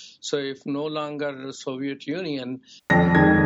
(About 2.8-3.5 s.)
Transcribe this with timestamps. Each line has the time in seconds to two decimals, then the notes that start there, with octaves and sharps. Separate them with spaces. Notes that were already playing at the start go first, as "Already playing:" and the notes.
2.90 F2 A#6
3.15 D#3 G#3 G#6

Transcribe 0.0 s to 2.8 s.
So if no longer Soviet Union,